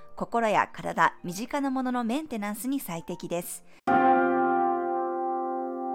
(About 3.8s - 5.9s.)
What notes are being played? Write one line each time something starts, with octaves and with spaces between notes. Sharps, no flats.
C4 F4 G4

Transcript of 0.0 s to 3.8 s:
心や体、身近なもののメンテナンスに最適です。